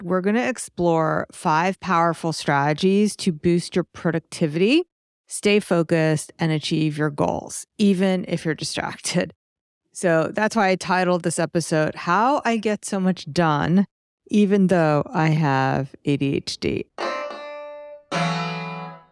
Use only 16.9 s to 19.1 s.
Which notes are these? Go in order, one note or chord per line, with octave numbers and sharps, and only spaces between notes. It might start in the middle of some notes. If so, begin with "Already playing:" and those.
C4 D4 D#4
D4
E3 F#3 B3 A4 F5